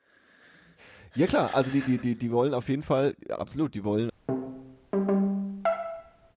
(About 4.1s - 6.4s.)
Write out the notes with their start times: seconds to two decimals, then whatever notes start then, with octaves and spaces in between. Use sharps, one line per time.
4.29 C3
4.93 G3
5.09 G3
5.65 E5